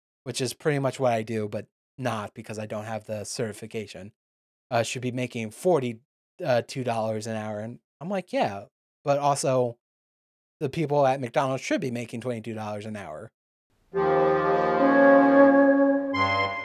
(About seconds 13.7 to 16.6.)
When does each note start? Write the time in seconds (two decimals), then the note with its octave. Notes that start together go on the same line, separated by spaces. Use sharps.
13.94 D#2 F3 G4
14.79 C#4 C#5
16.14 G2 C6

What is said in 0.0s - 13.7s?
which is pretty much what I do, but not because I don't have the certification. Uh, should be making forty uh, two dollars an hour, and I'm like, yeah, but also the people at McDonald's should be making $22 an hour.